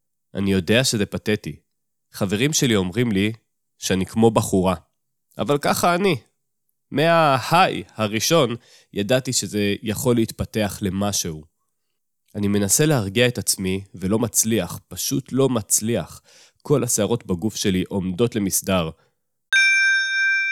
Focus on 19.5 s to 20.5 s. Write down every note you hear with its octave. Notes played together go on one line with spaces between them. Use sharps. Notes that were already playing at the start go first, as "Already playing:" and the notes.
G6 D7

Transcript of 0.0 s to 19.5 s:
אני יודע שזה פתטי. חברים שלי אומרים לי שאני כמו בחורה. אבל ככה אני. מההיי הראשון, ידעתי שזה יכול להתפתח למשהו. אני מנסה להרגיע את עצמי, ולא מצליח, פשוט לא מצליח. כל השערות בגוף שלי עומדות למסדר.